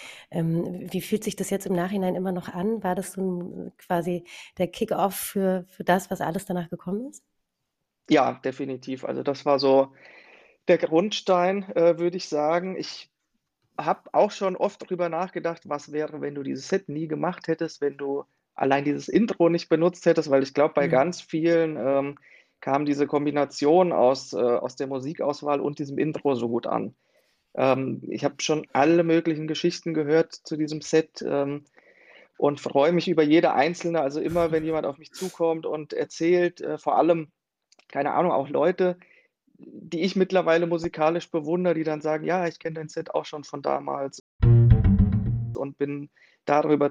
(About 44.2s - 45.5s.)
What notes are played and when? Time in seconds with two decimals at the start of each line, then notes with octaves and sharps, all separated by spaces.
44.42 A#2
44.70 A2
44.84 G2
44.99 G#2
45.12 A2
45.26 A#2